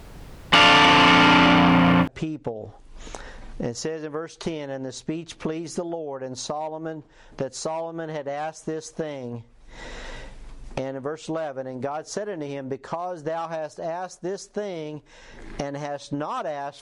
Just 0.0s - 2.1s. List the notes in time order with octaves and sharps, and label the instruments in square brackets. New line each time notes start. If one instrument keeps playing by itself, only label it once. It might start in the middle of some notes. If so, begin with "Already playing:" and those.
[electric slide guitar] F2 D4 A4 F5